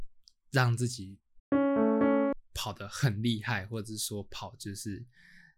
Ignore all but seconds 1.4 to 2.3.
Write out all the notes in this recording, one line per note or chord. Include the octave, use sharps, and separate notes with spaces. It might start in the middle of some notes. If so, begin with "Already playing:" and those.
C#4
A3
C#4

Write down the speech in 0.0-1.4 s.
让自己